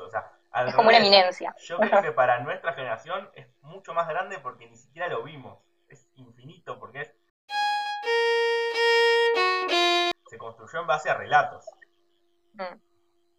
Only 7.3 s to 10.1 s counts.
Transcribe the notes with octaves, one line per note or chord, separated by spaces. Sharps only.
G#5
A#4
A#4
F#4
F4